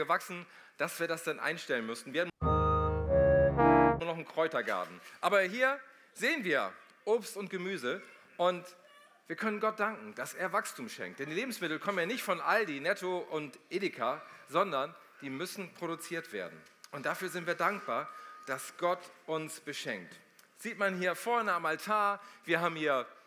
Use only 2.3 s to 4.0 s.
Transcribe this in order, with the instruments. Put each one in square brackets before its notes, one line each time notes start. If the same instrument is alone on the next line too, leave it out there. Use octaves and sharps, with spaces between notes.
[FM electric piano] D#2 [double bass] G#2 D#3 [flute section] D#6
[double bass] C#2 E3 [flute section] C#5
[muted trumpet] A#3 [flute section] D4 E4 G#5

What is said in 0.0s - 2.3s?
gewachsen, dass wir das dann einstellen mussten. Wir hatten